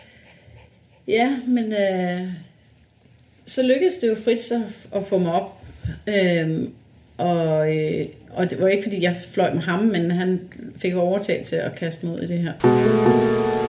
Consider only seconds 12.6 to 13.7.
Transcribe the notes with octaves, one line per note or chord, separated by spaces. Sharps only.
B2 G#3
A3
B2 A#3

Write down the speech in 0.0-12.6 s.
ja men øh, så lykkedes det jo Fritz at, at få mig op. Øhm, og, øh, og det var ikke, fordi jeg fløj med ham, men han fik overtaget til at kaste mig ud i det her.